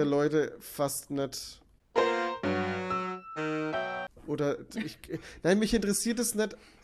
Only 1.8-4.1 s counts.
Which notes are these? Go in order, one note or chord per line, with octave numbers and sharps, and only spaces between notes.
A#3 B3 F4 A#4 C5
G2 F#3
E6
D#3
B2 F#3 E5 G5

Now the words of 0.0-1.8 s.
Leute fast nicht.